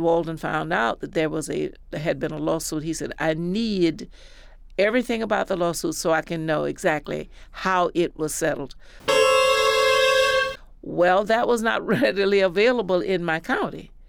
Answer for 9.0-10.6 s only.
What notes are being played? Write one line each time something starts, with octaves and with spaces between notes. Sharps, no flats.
A4 C5 C#5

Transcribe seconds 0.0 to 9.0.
Walden found out that there was a there had been a lawsuit. He said, "I need everything about the lawsuit so I can know exactly how it was settled."